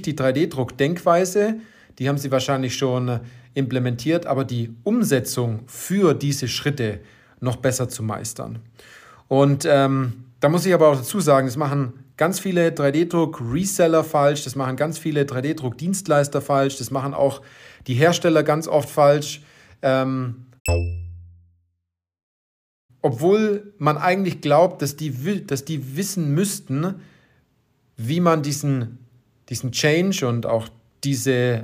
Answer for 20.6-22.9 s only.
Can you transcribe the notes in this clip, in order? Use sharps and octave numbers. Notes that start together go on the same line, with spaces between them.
F2 E7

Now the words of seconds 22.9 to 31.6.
obwohl man eigentlich glaubt, dass die, dass die wissen müssten, wie man diesen, diesen Change und auch diese,